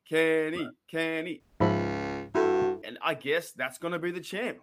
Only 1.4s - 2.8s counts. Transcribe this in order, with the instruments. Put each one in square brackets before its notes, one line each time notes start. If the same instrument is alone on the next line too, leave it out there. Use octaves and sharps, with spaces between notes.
[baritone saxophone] C#2 [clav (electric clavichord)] G#2 F3 [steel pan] E5 B5
[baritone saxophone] G2 [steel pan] E4 A4 [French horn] F#4